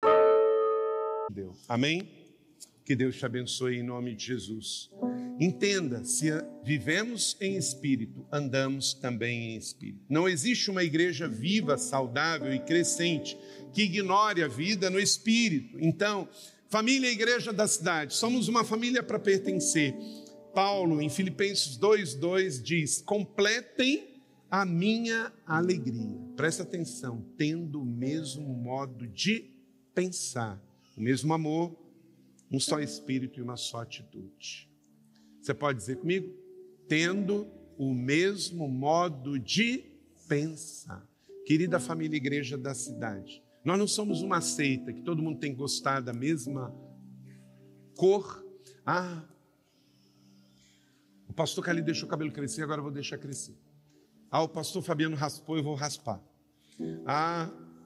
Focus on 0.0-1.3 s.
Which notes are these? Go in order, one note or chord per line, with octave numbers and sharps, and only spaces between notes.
A4 C#5 D#5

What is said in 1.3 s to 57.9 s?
deu. Amém? Que Deus te abençoe em nome de Jesus. Entenda, se vivemos em espírito, andamos também em espírito. Não existe uma igreja viva, saudável e crescente que ignore a vida no espírito. Então, família e igreja da cidade, somos uma família para pertencer. Paulo, em Filipenses 2:2 diz: "Completem a minha alegria". Presta atenção, tendo o mesmo modo de pensar, o mesmo amor, um só espírito e uma só atitude. Você pode dizer comigo? Tendo o mesmo modo de pensar. Querida família igreja da cidade, nós não somos uma seita que todo mundo tem que gostar da mesma cor. Ah, o pastor Cali deixou o cabelo crescer, agora eu vou deixar crescer. Ah, o pastor Fabiano raspou, eu vou raspar. Ah,